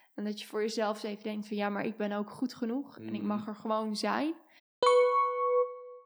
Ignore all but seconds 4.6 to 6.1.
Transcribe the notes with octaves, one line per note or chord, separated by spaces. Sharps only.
B4 C#6